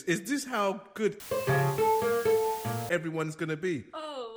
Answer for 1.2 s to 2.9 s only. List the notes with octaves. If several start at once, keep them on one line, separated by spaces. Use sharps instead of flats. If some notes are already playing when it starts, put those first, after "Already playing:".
C5
C#3 F3 G4
A4
A#3
A4
A#2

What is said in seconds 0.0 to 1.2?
is this how good